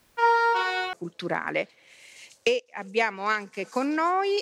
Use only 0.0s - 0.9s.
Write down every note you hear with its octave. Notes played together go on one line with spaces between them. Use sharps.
A#4
F#4